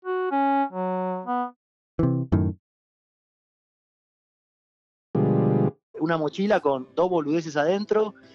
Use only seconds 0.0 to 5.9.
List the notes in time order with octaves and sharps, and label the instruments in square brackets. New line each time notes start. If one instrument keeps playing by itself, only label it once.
[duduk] F#4
C#4
F#3
B3
[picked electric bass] C3 E3
F#2 A2 D#3
[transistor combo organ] B2 D3 F3 G3 G#3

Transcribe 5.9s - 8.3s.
una mochila con dos boludeces adentro,